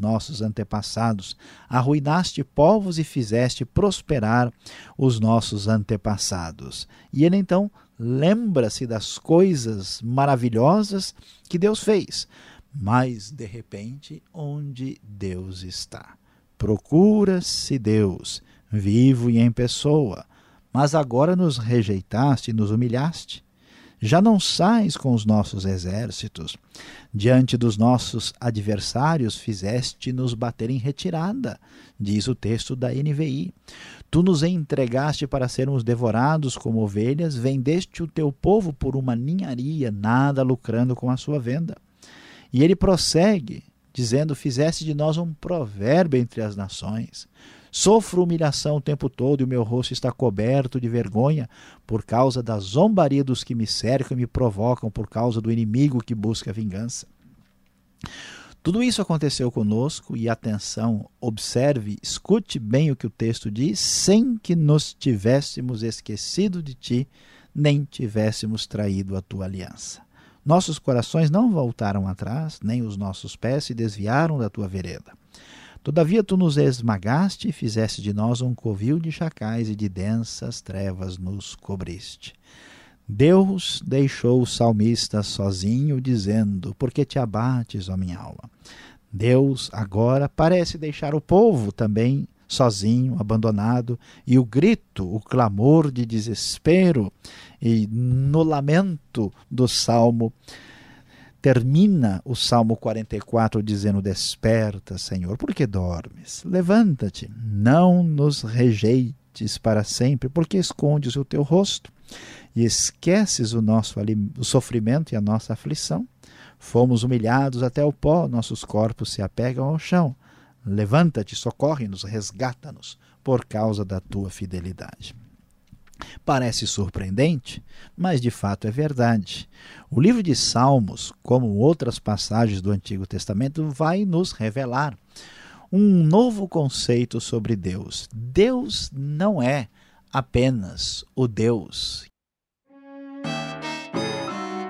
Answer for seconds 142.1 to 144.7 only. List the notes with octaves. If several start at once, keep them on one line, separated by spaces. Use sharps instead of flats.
C#4
D#2 E5 G5
D#4 E5
F2 A2 C#3 C#4 G#4 A4 D#6
G3 D#4 F4 F#4 E6